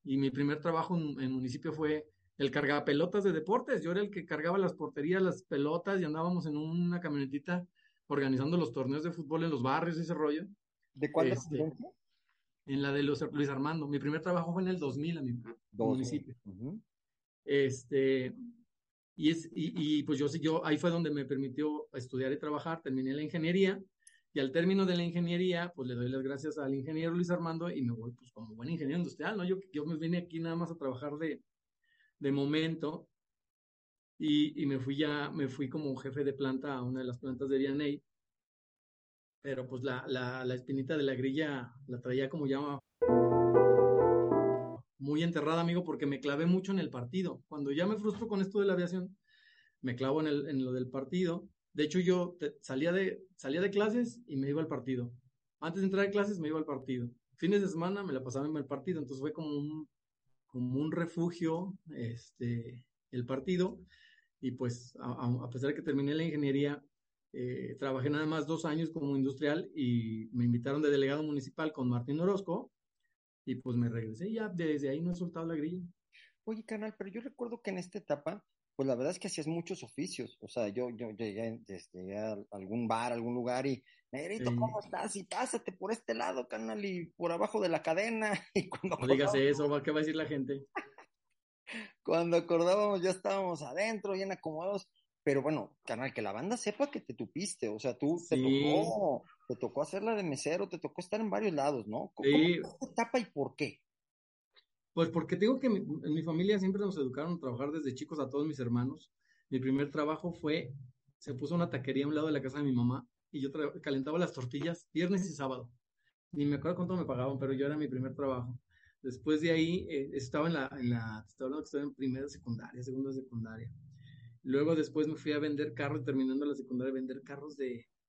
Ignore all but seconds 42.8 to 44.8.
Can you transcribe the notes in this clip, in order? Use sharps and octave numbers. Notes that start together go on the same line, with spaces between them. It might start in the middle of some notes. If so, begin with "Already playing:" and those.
B4
B2 F4 A4
F4 A4
G4 B4
G4 B4
B4
F4 A4
E4 G4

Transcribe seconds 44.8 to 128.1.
muy enterrada, amigo, porque me clavé mucho en el partido. Cuando ya me frustro con esto de la aviación, me clavo en, el, en lo del partido. De hecho, yo salía, de, salía de clases y me iba al partido antes de entrar a clases me iba al partido. Fines de semana me la pasaba en el partido, entonces fue como un, como un refugio este, el partido. Y pues a, pesar de que terminé la ingeniería, eh, trabajé nada más dos años como industrial y me invitaron de delegado municipal con Martín Orozco y pues me regresé y ya desde ahí no he soltado la grilla. Oye, canal, pero yo recuerdo que en esta etapa pues la verdad es que hacías muchos oficios. O sea, yo, yo, llegué, este, a algún bar, algún lugar y, Negrito, ¿cómo estás? Y pásate por este lado, canal, y por abajo de la cadena. Y cuando no digas eso, ¿qué va a decir la gente? Cuando acordábamos ya estábamos adentro, bien acomodados. Pero bueno, carnal, que la banda sepa que te tupiste, o sea, tú te tocó, te tocó hacerla de mesero, te tocó estar en varios lados, ¿no? ¿Cómo, Sí. ¿Cómo etapa y por qué? Pues porque tengo que mi- en mi familia siempre nos educaron a trabajar desde chicos a todos mis hermanos. Mi primer trabajo fue, se puso una taquería a un lado de la casa de mi mamá y yo calentaba las tortillas viernes y sábado. Ni me acuerdo cuánto me pagaban, pero yo era mi primer trabajo. Después de ahí eh, estaba en la, en la, estaba que estaba en primera secundaria, segunda secundaria. Luego después me fui a vender carros, terminando la secundaria, vender carros de,